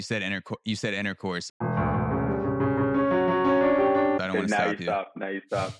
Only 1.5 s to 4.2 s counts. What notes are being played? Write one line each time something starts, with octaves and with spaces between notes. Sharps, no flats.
E1
D2
D2
C#3
G3
C#3
C#3
C#3
C#4
F#3
F#3
C#4
D4
G4
D4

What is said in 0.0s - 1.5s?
You said intercourse. You said intercourse.